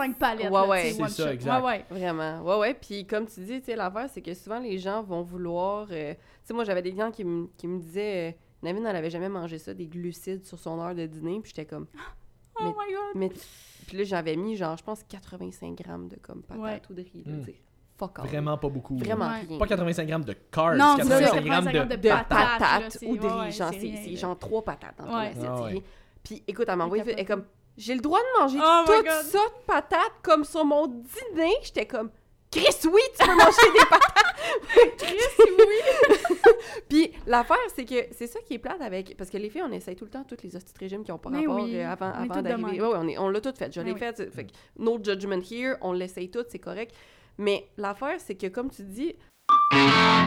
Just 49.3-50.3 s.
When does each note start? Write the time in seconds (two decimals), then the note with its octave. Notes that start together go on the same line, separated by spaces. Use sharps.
49.49 D6
49.72 C#3
49.87 F2 A3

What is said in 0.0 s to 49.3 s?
4-5 palettes. Ouais, ouais. C'est ça, shot. exact. Ouais, ouais. Vraiment. Ouais, ouais. Puis comme tu dis, tu sais, l'affaire, c'est que souvent les gens vont vouloir. euh, Tu sais, moi, j'avais des clients qui, me- qui me disaient. Euh, Navine, elle avait jamais mangé ça, des glucides sur son heure de dîner. Puis j'étais comme. Oh Mais- my god. Mais. Puis là, j'avais mis, genre, je pense, 85 grammes de comme patates Ouais. ou de riz. Mm. tu sais. Fuck. Vraiment pas beaucoup. Vraiment Ouais. rien. Pas 85 grammes de carbs, Non, c'est ça, 85 grammes 85 de, grammes de de patates, là, patates ou de ouais, riz. ouais, genre, c'est genre trois patates dans ton Ouais. assiette. Ah. Puis écoute, elle m'a envoyé, elle est comme, j'ai le droit de manger Oh my tout God. ça de patates comme sur mon dîner? J'étais comme, Chris, oui, tu peux manger des patates. Chris, oui. Puis l'affaire, c'est que c'est ça qui est plate avec. Parce que les filles, on essaye tout le temps toutes les hosties de régime qui ont pas Mais rapport oui, euh, avant, avant toutes d'arriver. Ouais, ouais, on, est- on l'a tout fait. Je Mais l'ai oui. fait. Fait que no judgment here, on l'essaye tout, c'est correct. Mais l'affaire, c'est que comme tu dis,